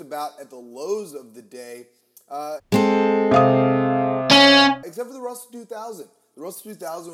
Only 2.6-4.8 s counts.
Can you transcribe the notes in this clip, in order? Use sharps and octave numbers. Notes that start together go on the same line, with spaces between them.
G#3 C4 A4
C3 F5 D#6
C#4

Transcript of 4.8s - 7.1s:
except for the Russell 2000. The Russell 2000